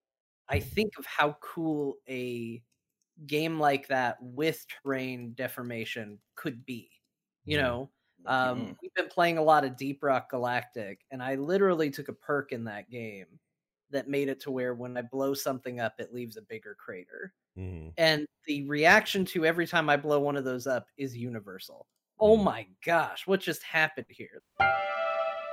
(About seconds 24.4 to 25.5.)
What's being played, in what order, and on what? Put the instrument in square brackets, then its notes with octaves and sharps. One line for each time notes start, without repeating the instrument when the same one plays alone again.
[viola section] D5 E5 [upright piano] G5 F6 C7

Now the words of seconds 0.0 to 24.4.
I think of how cool a game like that with terrain deformation could be. You know, um, Mhm. we've been playing a lot of Deep Rock Galactic, and I literally took a perk in that game that made it to where when I blow something up, it leaves a bigger crater. Mhm. And the reaction to every time I blow one of those up is universal. Oh Mm. my gosh, what just happened here?